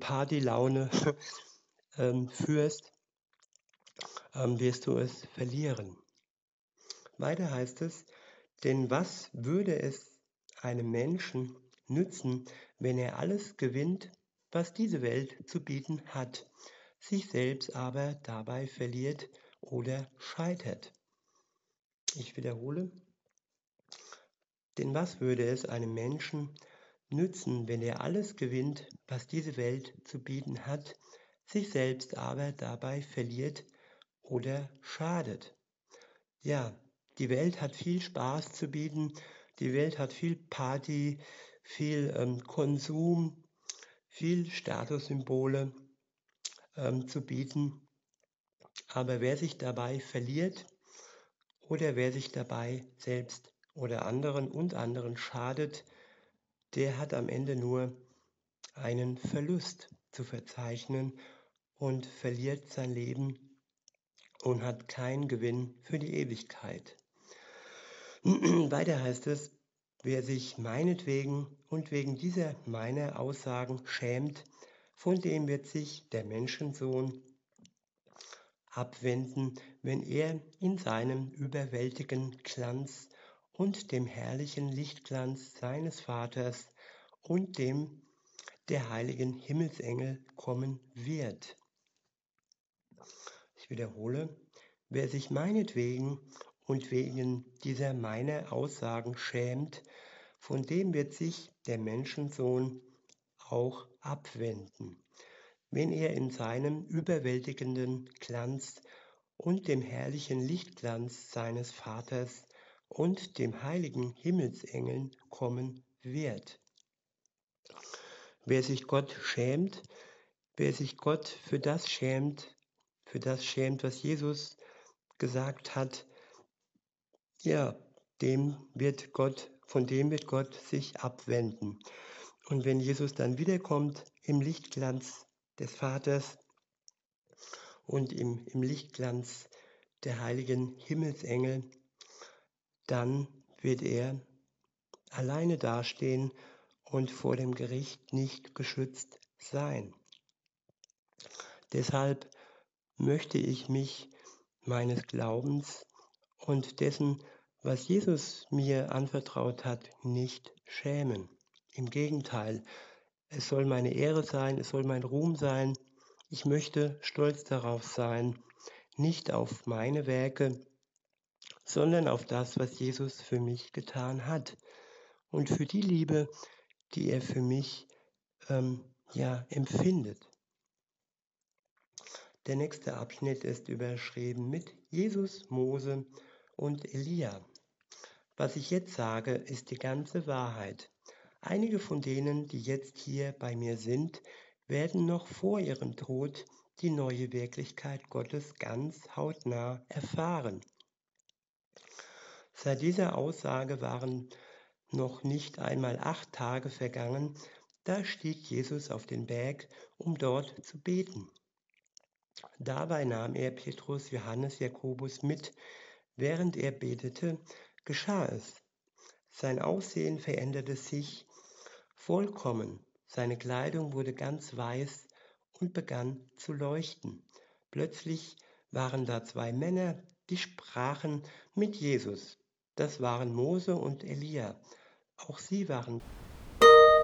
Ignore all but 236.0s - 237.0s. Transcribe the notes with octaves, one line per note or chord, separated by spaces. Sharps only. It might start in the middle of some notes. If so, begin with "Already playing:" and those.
A#4 D#5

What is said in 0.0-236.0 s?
Partylaune ähm, führst, ähm, wirst du es verlieren. Weiter heißt es, denn was würde es einem Menschen nützen, wenn er alles gewinnt, was diese Welt zu bieten hat, sich selbst aber dabei verliert oder scheitert. Ich wiederhole, denn was würde es einem Menschen nützen, wenn er alles gewinnt, was diese Welt zu bieten hat, sich selbst aber dabei verliert oder schadet? Ja, die Welt hat viel Spaß zu bieten, die Welt hat viel Party, viel ähm, Konsum, viel Statussymbole ähm, zu bieten. Aber wer sich dabei verliert oder wer sich dabei selbst oder anderen und anderen schadet, der hat am Ende nur einen Verlust zu verzeichnen und verliert sein Leben und hat keinen Gewinn für die Ewigkeit. Weiter heißt es, wer sich meinetwegen und wegen dieser meiner Aussagen schämt, von dem wird sich der Menschensohn abwenden, wenn er in seinem überwältigenden Glanz und dem herrlichen Lichtglanz seines Vaters und dem der heiligen Himmelsengel kommen wird. Ich wiederhole, wer sich meinetwegen und wegen dieser meiner Aussagen schämt, von dem wird sich der Menschensohn auch abwenden, wenn er in seinem überwältigenden Glanz und dem herrlichen Lichtglanz seines Vaters und dem heiligen Himmelsengeln kommen wird. Wer sich Gott schämt, wer sich Gott für das schämt, für das schämt, was Jesus gesagt hat, ja, dem wird Gott, von dem wird Gott sich abwenden. Und wenn Jesus dann wiederkommt im Lichtglanz des Vaters und im, im Lichtglanz der heiligen Himmelsengel, dann wird er alleine dastehen und vor dem Gericht nicht geschützt sein. Deshalb möchte ich mich meines Glaubens und dessen, was Jesus mir anvertraut hat, nicht schämen. Im Gegenteil, es soll meine Ehre sein, es soll mein Ruhm sein. Ich möchte stolz darauf sein, nicht auf meine Werke, sondern auf das, was Jesus für mich getan hat und für die Liebe, die er für mich ähm, ja empfindet. Der nächste Abschnitt ist überschrieben mit Jesus, Mose und Elia. Was ich jetzt sage, ist die ganze Wahrheit. Einige von denen, die jetzt hier bei mir sind, werden noch vor ihrem Tod die neue Wirklichkeit Gottes ganz hautnah erfahren. Seit dieser Aussage waren noch nicht einmal acht Tage vergangen, da stieg Jesus auf den Berg, um dort zu beten. Dabei nahm er Petrus, Johannes, Jakobus mit. Während er betete, geschah es. Sein Aussehen veränderte sich vollkommen. Seine Kleidung wurde ganz weiß und begann zu leuchten. Plötzlich waren da zwei Männer, die sprachen mit Jesus. Das waren Mose und Elia. Auch sie waren